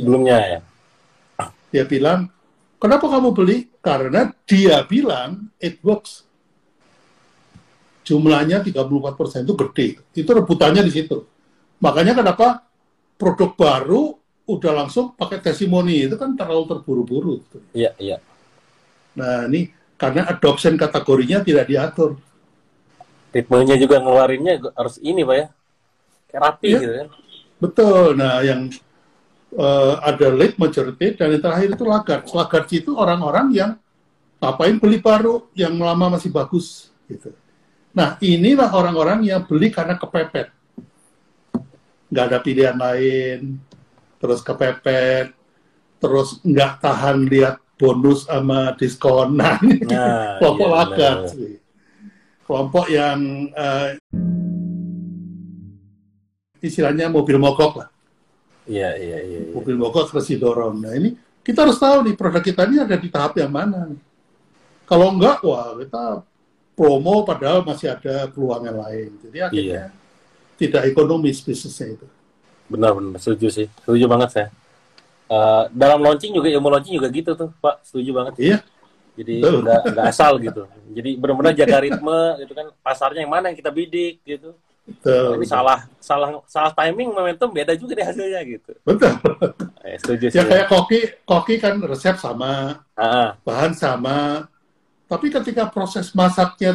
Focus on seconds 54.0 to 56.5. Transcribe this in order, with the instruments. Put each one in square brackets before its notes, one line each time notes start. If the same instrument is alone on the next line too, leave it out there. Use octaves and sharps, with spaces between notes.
[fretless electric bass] G2 F3 G#3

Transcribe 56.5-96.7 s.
istilahnya mobil mogok lah. Iya, iya, iya, iya. Mobil mogok terus didorong. Nah, ini kita harus tahu nih produk kita ini ada di tahap yang mana. Kalau enggak, wah kita promo padahal masih ada peluang yang lain. Jadi akhirnya iya. tidak ekonomis bisnisnya itu. Benar, benar. Setuju sih. Setuju banget saya. Uh, dalam launching juga ilmu launching juga gitu tuh Pak setuju banget iya jadi nggak nggak asal gitu. Jadi benar-benar jaga ritme gitu kan. Pasarnya yang mana yang kita bidik gitu. Betul. ini salah salah salah timing momentum beda juga deh hasilnya gitu. Betul. Eh, setuju ya kayak koki koki kan resep sama uh bahan sama. Tapi ketika proses masaknya